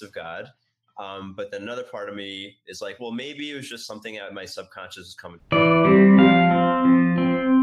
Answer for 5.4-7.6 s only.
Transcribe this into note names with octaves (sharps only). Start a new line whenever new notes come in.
E3 D5
G3 C4
F3 F5
C4
F3
C4